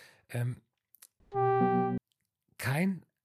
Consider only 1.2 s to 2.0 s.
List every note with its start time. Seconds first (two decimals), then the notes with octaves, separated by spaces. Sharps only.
1.34 B2 G4
1.61 F#3 B3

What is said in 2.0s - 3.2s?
kein